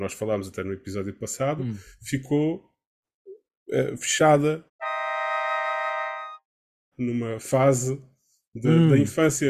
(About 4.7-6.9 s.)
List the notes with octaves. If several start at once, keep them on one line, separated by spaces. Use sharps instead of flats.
D#5 E5 G5 A#5 C6 D#6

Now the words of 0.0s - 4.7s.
nós falámos até no episódio passado, hum. ficou uh, fechada